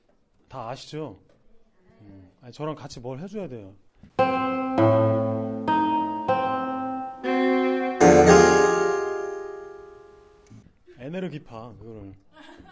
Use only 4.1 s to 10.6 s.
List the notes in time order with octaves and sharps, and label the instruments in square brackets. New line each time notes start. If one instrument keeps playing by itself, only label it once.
[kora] C4
A2
D#4
C4
[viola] C4 [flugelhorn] F#4
[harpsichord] E2 D3 F3
F4 G4 G#4 D#5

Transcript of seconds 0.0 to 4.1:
다 아시죠? 음, 아니, 저랑 같이 뭘 해줘야 돼요.